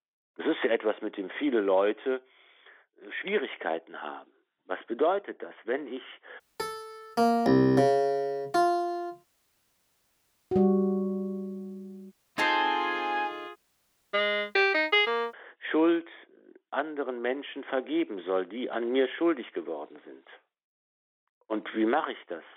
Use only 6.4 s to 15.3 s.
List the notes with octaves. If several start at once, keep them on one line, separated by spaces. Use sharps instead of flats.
A4
A#3
C2
C#3
F4
G3 F#4
C4 D#4 F4 G#4 A4 C5 G#5 A5
G#3
G4
D#4
G#4
A#3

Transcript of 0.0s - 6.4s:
Das ist ja etwas, mit dem viele Leute äh, Schwierigkeiten haben. Was bedeutet das, wenn ich